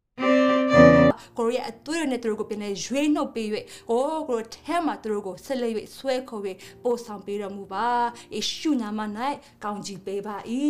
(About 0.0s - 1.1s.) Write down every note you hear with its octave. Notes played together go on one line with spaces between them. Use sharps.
C4 G4 D5
E2 C#3 D5